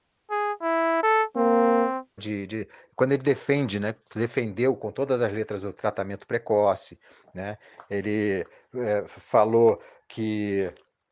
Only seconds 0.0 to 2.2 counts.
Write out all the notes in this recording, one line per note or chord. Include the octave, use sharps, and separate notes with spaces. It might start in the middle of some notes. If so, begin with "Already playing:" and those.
G#4
E4
A4
A#3 C4